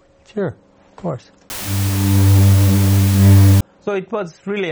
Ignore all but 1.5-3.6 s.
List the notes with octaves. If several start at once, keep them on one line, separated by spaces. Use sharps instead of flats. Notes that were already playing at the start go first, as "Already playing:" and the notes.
G2
G2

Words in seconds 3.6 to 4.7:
So it was really.